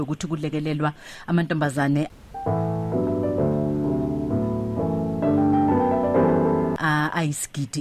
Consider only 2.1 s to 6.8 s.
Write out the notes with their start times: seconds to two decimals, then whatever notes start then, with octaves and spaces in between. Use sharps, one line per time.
2.34 G5
2.46 A2 E3 A3 F#5
2.92 G2 F#3 B3 E5
3.07 E5
3.23 D5
3.38 D2 D3 F#3 A3 C5
3.84 D2 C3 F#3 A3
4.30 A2 F#3 B3
4.76 F#2 E3 A3
5.22 G2 D3 A3 E5
5.37 G5
5.53 G5
5.68 F#2 F#3 B3 A5
5.80 G5
5.91 E5
6.03 D5
6.14 F#2 E3 G3 B3 C5
6.23 A4
6.29 B4
6.45 A4